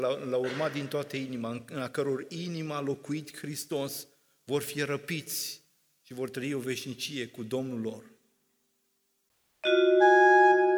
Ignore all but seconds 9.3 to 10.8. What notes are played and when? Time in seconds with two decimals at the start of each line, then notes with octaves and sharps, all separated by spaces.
9.64 F4 F#4 D#5
10.01 G#5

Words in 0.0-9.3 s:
l-au urmat din toată inima, în a căror inima a locuit Hristos, vor fi răpiți și vor trăi o veșnicie cu Domnul lor.